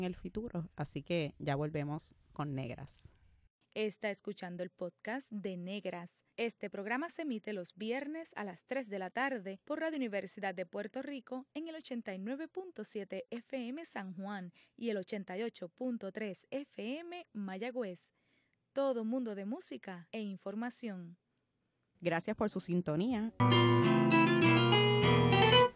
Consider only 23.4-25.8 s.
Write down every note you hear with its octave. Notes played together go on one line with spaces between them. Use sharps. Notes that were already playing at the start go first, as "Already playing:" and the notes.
Already playing: A#2 G3 B3
F4
C#3 E3 A3 C4
E4
F4
B2 G3 A#3 E4
F4
G#4
E2 B2 G3 A#3
G4
A4
B4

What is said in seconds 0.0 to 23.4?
en el futuro, así que ya volvemos con Negras. Está escuchando el podcast de Negras. Este programa se emite los viernes a las 3 de la tarde por Radio Universidad de Puerto Rico en el 89.7 FM San Juan y el 88.3 FM Mayagüez. Todo mundo de música e información. Gracias por su sintonía.